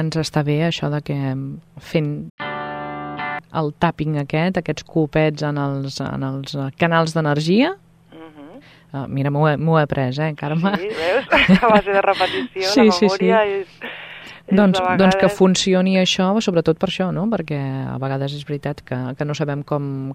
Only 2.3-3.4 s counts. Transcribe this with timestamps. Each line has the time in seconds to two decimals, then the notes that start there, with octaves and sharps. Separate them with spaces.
2.40 D2 D3 G3 D4
3.18 D3 G3 D4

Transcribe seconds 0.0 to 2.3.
ens està bé això de que fent